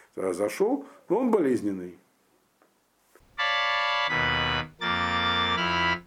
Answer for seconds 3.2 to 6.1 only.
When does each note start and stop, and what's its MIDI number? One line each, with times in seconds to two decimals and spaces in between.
3.38 4.07 73
3.38 4.07 74
3.38 4.07 77
3.38 4.07 81
3.38 4.07 83
4.09 4.60 39
4.09 4.60 47
4.09 4.60 71
4.09 4.60 83
4.81 5.56 41
4.81 5.56 58
4.81 5.56 86
4.81 5.56 93
5.57 5.93 41
5.57 5.93 64
5.57 5.93 83
5.57 5.93 89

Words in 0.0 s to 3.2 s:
там зашел, но он болезненный.